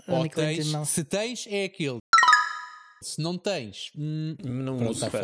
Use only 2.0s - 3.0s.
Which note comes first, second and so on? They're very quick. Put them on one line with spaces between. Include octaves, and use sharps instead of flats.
E6 A#6 B5 D#6 G#6